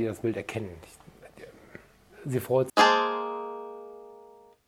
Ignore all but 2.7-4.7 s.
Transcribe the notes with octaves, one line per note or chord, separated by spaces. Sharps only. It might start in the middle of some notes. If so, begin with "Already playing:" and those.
G#3 A#3 G#4 C5 A5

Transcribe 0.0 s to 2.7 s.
ihr das Bild erkennen. Ich, sie freut